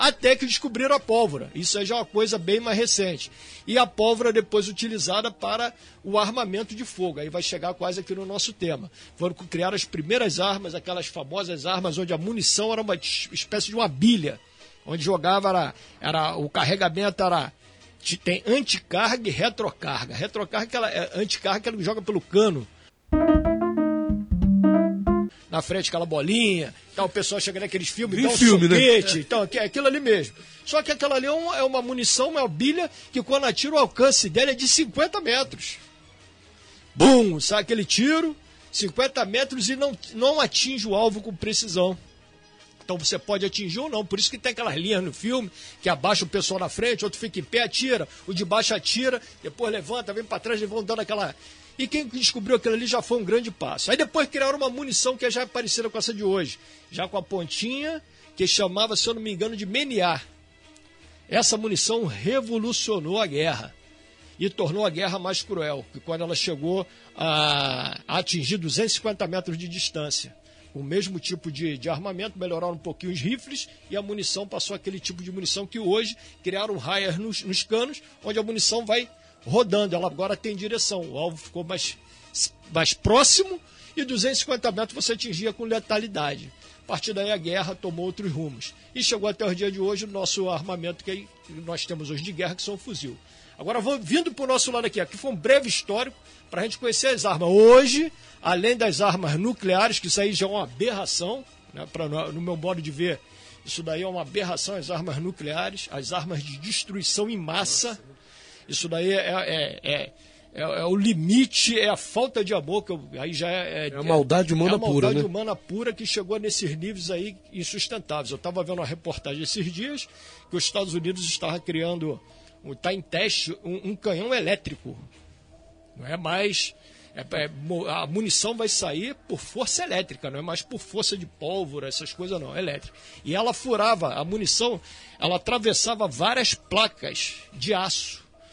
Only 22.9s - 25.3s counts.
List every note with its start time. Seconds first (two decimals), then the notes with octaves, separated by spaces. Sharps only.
23.12 C4 D#4
23.20 E4
23.28 D#4
23.34 C4
23.45 A3 E4
23.61 F4
23.77 D#4
24.09 G#3
24.31 F3
24.42 G3
24.64 D#4
24.74 E4
25.07 G#3 F4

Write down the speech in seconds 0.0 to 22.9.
Até que descobriram a pólvora. Isso aí já é uma coisa bem mais recente. E a pólvora depois utilizada para o armamento de fogo. Aí vai chegar quase aqui no nosso tema. Foram criar as primeiras armas, aquelas famosas armas onde a munição era uma espécie de uma bilha. Onde jogava era, era o carregamento era tem anticarga e retrocarga. Retrocarga que ela é anticarga que ela joga pelo cano